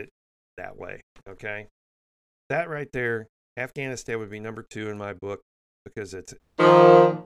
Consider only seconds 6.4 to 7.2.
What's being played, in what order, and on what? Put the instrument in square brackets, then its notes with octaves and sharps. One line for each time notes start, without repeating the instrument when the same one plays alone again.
[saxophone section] A#2 D#3 F3